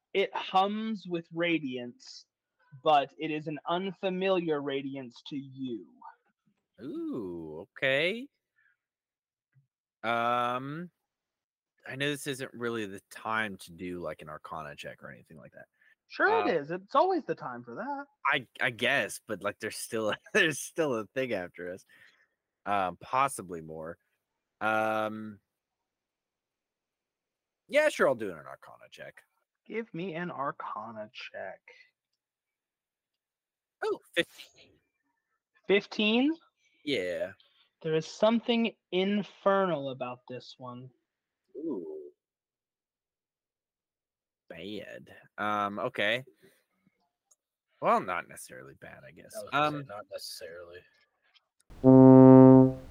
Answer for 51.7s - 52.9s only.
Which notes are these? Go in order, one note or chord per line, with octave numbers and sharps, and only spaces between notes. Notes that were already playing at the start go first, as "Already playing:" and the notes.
C3